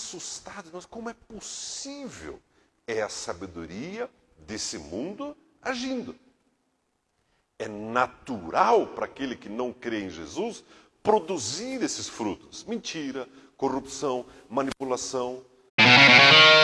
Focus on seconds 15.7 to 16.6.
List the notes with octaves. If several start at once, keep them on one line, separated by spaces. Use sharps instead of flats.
A2
B2
C#3
B2
C#3
D#3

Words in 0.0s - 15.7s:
assustado. Mas como é possível? É a sabedoria desse mundo agindo. É natural para aquele que não crê em Jesus produzir esses frutos: mentira, corrupção, manipulação.